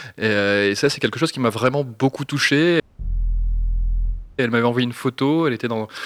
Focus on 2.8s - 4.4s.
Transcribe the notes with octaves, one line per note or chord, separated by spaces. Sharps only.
E1